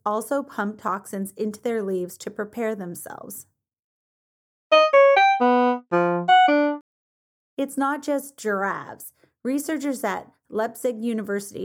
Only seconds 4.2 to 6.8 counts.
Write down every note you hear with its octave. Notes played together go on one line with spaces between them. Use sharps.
D#5
C#5
G5
B3
F3
F#5
D4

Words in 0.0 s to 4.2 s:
also pumped toxins into their leaves to prepare themselves.